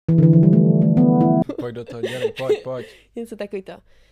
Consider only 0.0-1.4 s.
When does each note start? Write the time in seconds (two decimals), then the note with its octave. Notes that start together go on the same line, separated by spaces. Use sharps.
0.09 E3
0.18 D3
0.23 E3
0.33 F3
0.43 G3
0.53 A3
0.82 A3
0.97 B3
1.21 E4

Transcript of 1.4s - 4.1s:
Pojď do toho, dělej, pojď, pojď. Něco takový to.